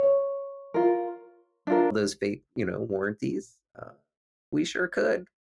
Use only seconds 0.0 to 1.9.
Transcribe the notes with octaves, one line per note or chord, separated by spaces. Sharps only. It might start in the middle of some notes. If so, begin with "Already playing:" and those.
Already playing: C#5
F4 A#4
D4 F4 A#4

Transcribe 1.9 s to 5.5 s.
those fake you know warranties we sure could